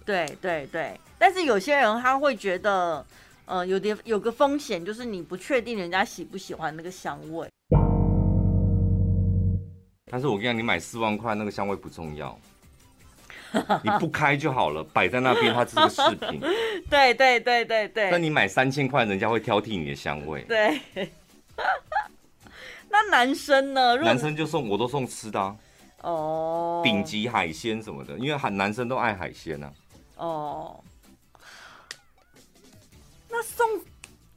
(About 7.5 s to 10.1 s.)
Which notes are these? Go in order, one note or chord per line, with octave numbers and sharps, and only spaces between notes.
F#1 G#2 D#3